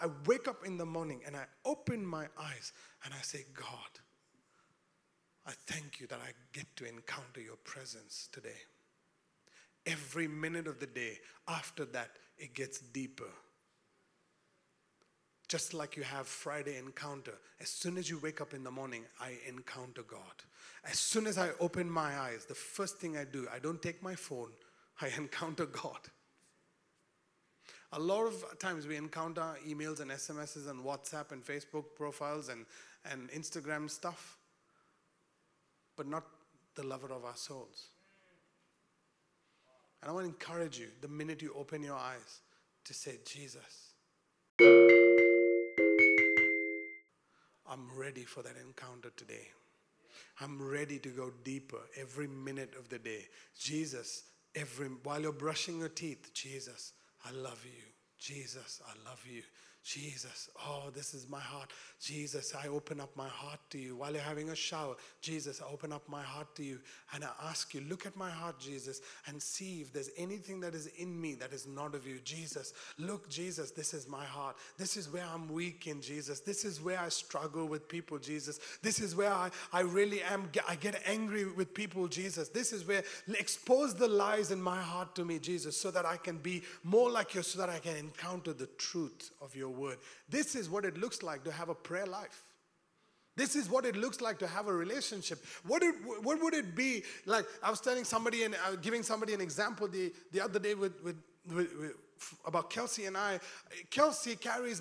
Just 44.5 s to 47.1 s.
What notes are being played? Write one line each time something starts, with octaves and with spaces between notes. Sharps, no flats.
F4 A#4 C#5 C#7
C7
C7
E4 G#4 C5 C7
C#7
C7
C7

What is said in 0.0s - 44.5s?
I wake up in the morning and I open my eyes and I say, God, I thank you that I get to encounter your presence today. Every minute of the day, after that, it gets deeper. Just like you have Friday encounter. As soon as you wake up in the morning, I encounter God. As soon as I open my eyes, the first thing I do, I don't take my phone, I encounter God. A lot of times we encounter emails and SMSs and WhatsApp and Facebook profiles and, and Instagram stuff, but not the lover of our souls. And I want to encourage you the minute you open your eyes to say, Jesus,